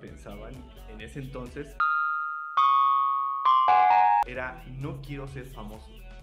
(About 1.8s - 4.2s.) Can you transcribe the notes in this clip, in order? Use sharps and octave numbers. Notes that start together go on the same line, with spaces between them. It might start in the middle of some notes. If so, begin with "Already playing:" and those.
Already playing: D#6 F6
C#6 D#6
C6 D6
F#5 G#5
G#5 A#5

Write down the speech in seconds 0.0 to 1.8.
pensaban en ese entonces